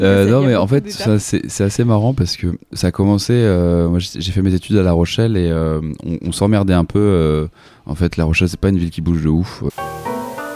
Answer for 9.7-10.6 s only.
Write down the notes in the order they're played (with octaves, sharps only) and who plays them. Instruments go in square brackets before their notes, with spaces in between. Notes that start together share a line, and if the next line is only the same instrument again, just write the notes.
[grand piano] D#2 A#2 [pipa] G4 C#5 G5
[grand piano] C3 A3 B3 [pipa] A#4 B4
[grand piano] C5 C#5
[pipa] D4 D5 [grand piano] A#4 E5 D#6